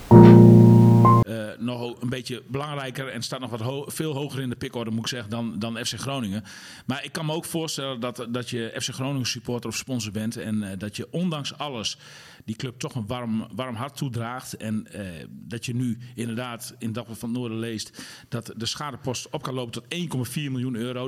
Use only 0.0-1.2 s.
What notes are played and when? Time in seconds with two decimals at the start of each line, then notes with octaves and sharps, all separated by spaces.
0.11 A#2 F3 G#3 A#5
1.05 C6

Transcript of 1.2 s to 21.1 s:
nog een beetje belangrijker en staat nog wat ho- veel hoger in de pikorde moet ik zeggen dan, dan FC Groningen. Maar ik kan me ook voorstellen dat, dat je FC Groningen supporter of sponsor bent en dat je ondanks alles die club toch een warm, warm hart toedraagt en eh, dat je nu inderdaad in Dagblad van het Noorden leest dat de schadepost op kan lopen tot 1,4 miljoen euro.